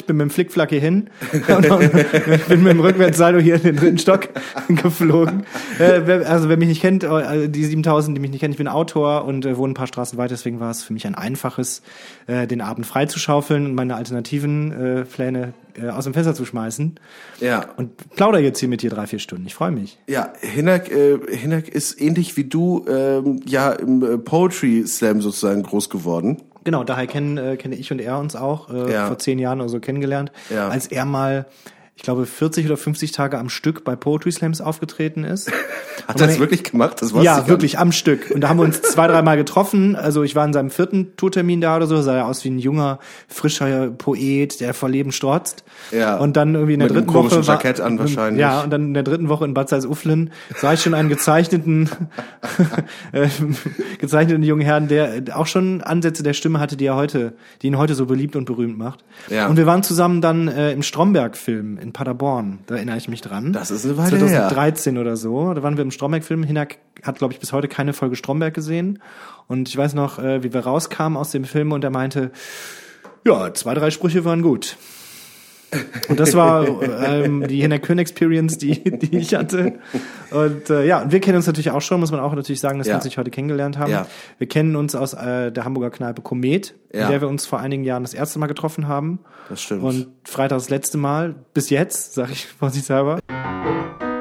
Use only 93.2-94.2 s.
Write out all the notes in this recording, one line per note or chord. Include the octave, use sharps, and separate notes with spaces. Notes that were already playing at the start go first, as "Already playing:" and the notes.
C3
F#2
F#2 C#3 E3 A4
D6
B3 D#4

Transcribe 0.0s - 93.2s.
Ich bin mit dem Flickflack hier hin und bin mit dem Rückwärtssaldo hier in den dritten Stock geflogen. Äh, also wer mich nicht kennt, äh, die 7000, die mich nicht kennen, ich bin Autor und wohne ein paar Straßen weiter. Deswegen war es für mich ein einfaches, den Abend freizuschaufeln und meine alternativen Pläne äh, aus dem Fenster zu schmeißen. Ja. Und plauder jetzt hier mit dir drei, vier Stunden. Ich freue mich. Ja, Hinak, äh, Hinak ist ähnlich wie du ähm, ja im äh, Poetry Slam sozusagen groß geworden. Genau, daher kennen, äh, kenne ich und er uns auch äh, Ja. vor zehn Jahren oder so kennengelernt, Ja. als er mal, ich glaube, 40 oder 50 Tage am Stück bei Poetry Slams aufgetreten ist. Hat er das wirklich gemacht? Das Ja, wirklich am Stück. Und da haben wir uns zwei, dreimal getroffen. Also ich war in seinem vierten Tourtermin da oder so, sah er aus wie ein junger, frischer Poet, der vor Leben strotzt. Ja. Und dann irgendwie in der Mit einem dritten Woche. komischen war- Jackett an wahrscheinlich. Ja, und dann in der dritten Woche in Bad Salzuflen sah ich schon einen gezeichneten, äh, gezeichneten jungen Herrn, der auch schon Ansätze der Stimme hatte, die er heute, die ihn heute so beliebt und berühmt macht. Ja. Und wir waren zusammen dann äh, im Stromberg-Film in Paderborn. Da erinnere ich mich dran. Das ist eine Weile her. 2013 oder so. Da waren wir im Stromberg-Film. Hinak hat, glaube ich, bis heute keine Folge Stromberg gesehen. Und ich weiß noch, äh, wie wir rauskamen aus dem Film und er meinte, ja, zwei, drei Sprüche waren gut. Und das war ähm, die Köhn Experience, die, die ich hatte. Und äh, ja, und wir kennen uns natürlich auch schon, muss man auch natürlich sagen, dass Ja. wir uns nicht heute kennengelernt haben. Ja. Wir kennen uns aus äh, der Hamburger Kneipe Komet, Ja. in der wir uns vor einigen Jahren das erste Mal getroffen haben. Das stimmt. Und Freitag das letzte Mal, bis jetzt, sag ich vorsichtshalber.